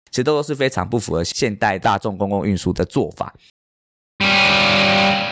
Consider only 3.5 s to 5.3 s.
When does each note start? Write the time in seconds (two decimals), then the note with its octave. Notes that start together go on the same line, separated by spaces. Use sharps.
4.21 G3 C#4